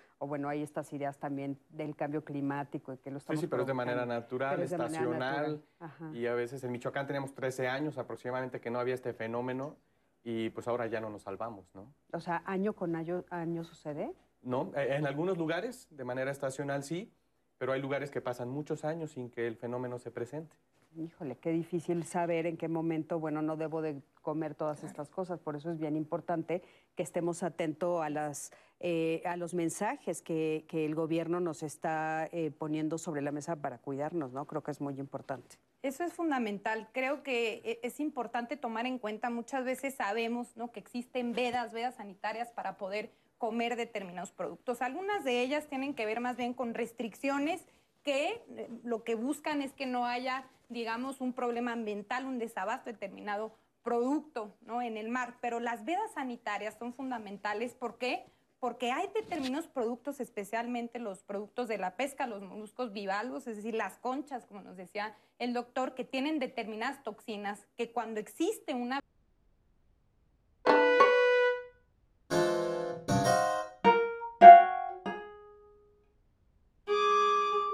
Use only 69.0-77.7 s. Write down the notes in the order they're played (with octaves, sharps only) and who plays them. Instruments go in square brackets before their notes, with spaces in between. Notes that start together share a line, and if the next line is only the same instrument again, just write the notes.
[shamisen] E3 D4 [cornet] B4
[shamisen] C#5
[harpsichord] E3 F3 G#3 D4 A4
C2 G2 C#3 D4 D5
D#4 F#4 C5 D#5 F5 A#5
[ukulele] A#4
F#4 C#5 F5 G5
G#4
[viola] G#4 D6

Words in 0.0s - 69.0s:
O bueno, hay estas ideas también del cambio climático y que lo estamos Sí, sí, pero es de manera natural, es de manera estacional. natural. Y a veces en Michoacán tenemos 13 años aproximadamente que no había este fenómeno y pues ahora ya no nos salvamos, ¿no? O sea, año con año, año sucede. No, eh, en algunos lugares de manera estacional sí, pero hay lugares que pasan muchos años sin que el fenómeno se presente. Híjole, qué difícil saber en qué momento, bueno, no debo de comer todas estas cosas. Por eso es bien importante que estemos atentos a, las, eh, a los mensajes que, que el gobierno nos está eh, poniendo sobre la mesa para cuidarnos, ¿no? Creo que es muy importante. Eso es fundamental. Creo que e- es importante tomar en cuenta, muchas veces sabemos ¿no? que existen vedas, vedas sanitarias para poder comer determinados productos. Algunas de ellas tienen que ver más bien con restricciones que eh, lo que buscan es que no haya, digamos, un problema ambiental, un desabasto de determinado producto ¿no? en el mar. Pero las vedas sanitarias son fundamentales. ¿Por qué? Porque hay determinados productos, especialmente los productos de la pesca, los moluscos bivalvos, es decir, las conchas, como nos decía el doctor, que tienen determinadas toxinas, que cuando existe una